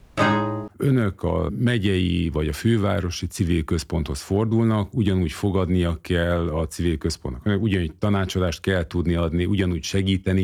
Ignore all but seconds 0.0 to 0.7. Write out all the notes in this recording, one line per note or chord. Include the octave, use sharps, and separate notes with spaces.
A2 G#3 D#4 G#4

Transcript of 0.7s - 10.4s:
önök a megyei vagy a fővárosi civil központhoz fordulnak, ugyanúgy fogadnia kell a civil központnak, ugyanúgy tanácsadást kell tudni adni, ugyanúgy segíteni